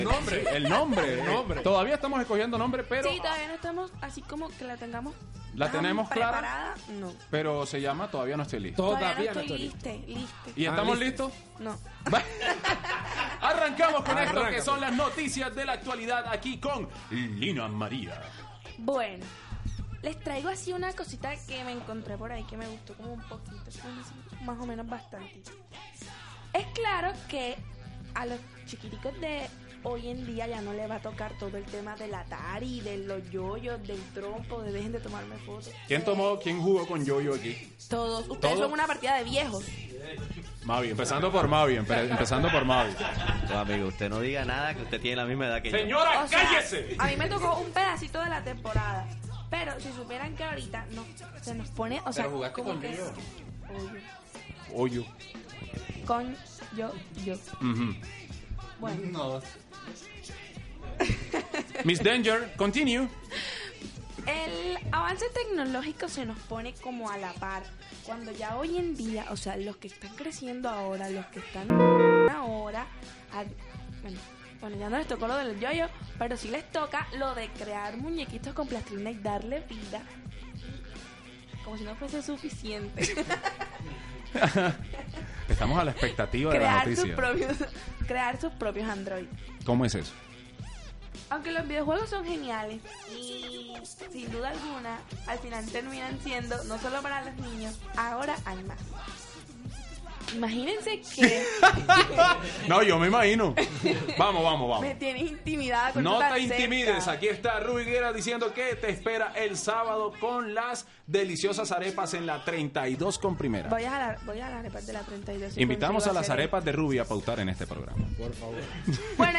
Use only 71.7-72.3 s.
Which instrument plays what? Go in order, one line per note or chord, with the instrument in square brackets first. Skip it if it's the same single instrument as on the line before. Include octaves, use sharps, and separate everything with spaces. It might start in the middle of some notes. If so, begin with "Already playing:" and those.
Already playing: [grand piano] F3 A#3 D#4
[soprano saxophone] B4
A#4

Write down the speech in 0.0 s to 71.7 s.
Eh, nombre. sí, El nombre. El nombre. Todavía estamos escogiendo nombre, pero Sí, todavía no estamos así como que la tengamos. La tan tenemos clara. preparada. No. pero se llama Todavía no estoy listo. Todavía no estoy liste. ¿Y Ah, estamos listo. listos? No. Arrancamos con esto Arranca, que son las noticias de la actualidad aquí con Lina María. Bueno, les traigo así una cosita que me encontré por ahí que me gustó como un poquito, así, más o menos bastante. Es claro que a los chiquiticos de hoy en día ya no le va a tocar todo el tema del Atari, de los yoyos, del trompo, de dejen de tomarme fotos. ¿Quién tomó, quién jugó con Yoyo aquí? Todos. Ustedes ¿Todo? son una partida de viejos. Mavi, empezando por Mavi, empe- empezando por Mavi. No, amigo, usted no diga nada que usted tiene la misma edad que yo. Señora, O sea, cállese. A mí me tocó un pedacito de la temporada. Pero si supieran que ahorita no, se nos pone, o sea, Pero jugaste como con que yo-yo. Oye, Oyo. Con yo, yo. Bueno, No. Miss Danger, continue. el avance tecnológico se nos pone como a la par. Cuando ya hoy en día, o sea, los que están creciendo ahora, los que están